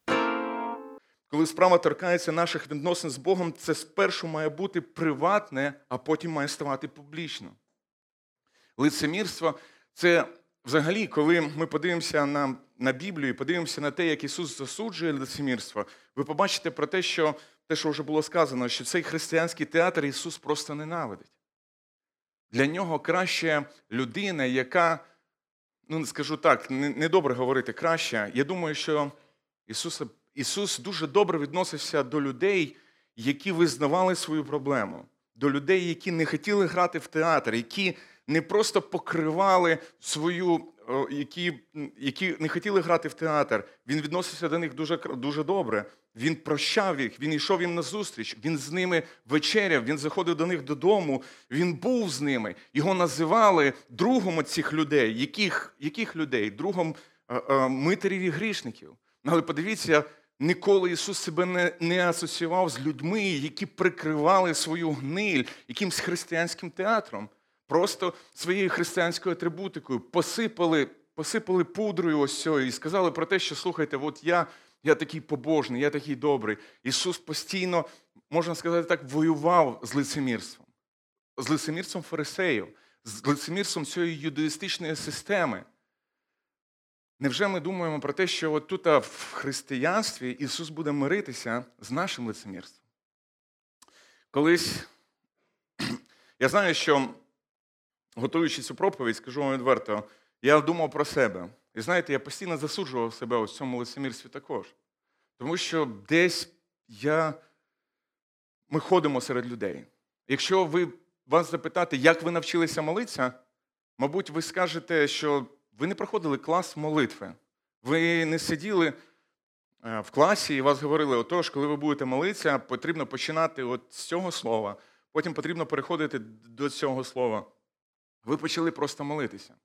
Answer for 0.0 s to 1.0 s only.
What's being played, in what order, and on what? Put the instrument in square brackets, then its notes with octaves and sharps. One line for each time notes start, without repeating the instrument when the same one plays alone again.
[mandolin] A#3 A#4 [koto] C4 C#4 A4 [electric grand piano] E4 C5